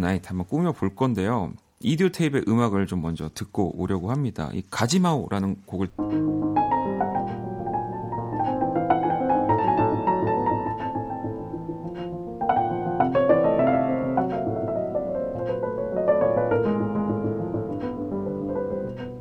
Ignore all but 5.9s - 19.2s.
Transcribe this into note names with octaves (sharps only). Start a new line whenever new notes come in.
G#2
D#3
G#2
G#2
G#2 G#5
C4 A#5
G3
G3 F#5
A#2 G5
A#2
F#3
A#2
G5
A#2 G#5
F#3 A5
A#2
A#5
A#2
G#2 A5
G5
C4 G#5
E3 G5
E3 F5
E3 F#5
E3 G#5
G5
C4
G#5
G#2
A2 A#5
A5
F#3 G#5
A2 A5
A2
F#3 A#5
A2 A5
B3
A#5
A2
A2 A5
C4 A5
A2 G#5
C4 G5
A2
E3
E3
E3
F3
F3
F3
A#3
A#3 G5
F#5
A#2 G5
F3
F3
C3 F#5
C4 C#5
E3 D5
A3 D#5
C3 E5
F5
A3 E5
C4
C3
F#3 F#5
A#3 E5 F5
A2
E5
A2
E5
F#3 D#5
A#3 D5
F#3 C#5
C5
A#3
A#2 C5
F#3 B4
A3 B4
A3 C#5
F#3 D#5
A3 D5
A#2 C#5
A#2 B4
A2 A#4
G#3
A2
G#3
A2
A2
F3
A2
G2
B3
G2
G3
D3 B4
G2
C5
G2 B4
G3 C5
B2
B3